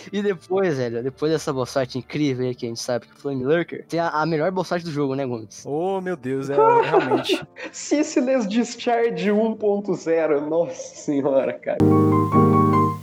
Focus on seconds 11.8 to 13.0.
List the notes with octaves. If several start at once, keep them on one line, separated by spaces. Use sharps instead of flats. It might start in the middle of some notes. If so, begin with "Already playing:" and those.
Already playing: G#2 D#3 G3 A#3
C#6
C6
G#2 D#3 G3 A#3 C#6
C#6
C6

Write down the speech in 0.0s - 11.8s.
E depois, velho, depois dessa boss fight incrível aí que a gente sabe que o Flame Lurker tem a, a melhor boss fight do jogo, né, Gomes? Oh, meu Deus, é realmente. Ciciless Discharge 1.0, nossa senhora, cara.